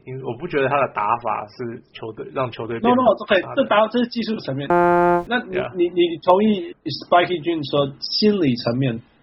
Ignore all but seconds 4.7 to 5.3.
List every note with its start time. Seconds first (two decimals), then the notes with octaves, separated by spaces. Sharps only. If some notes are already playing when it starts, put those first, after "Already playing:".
Already playing: F3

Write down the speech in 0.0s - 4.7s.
我不觉得他的打法是球队让球队。No no，这可以这打这是技术层面。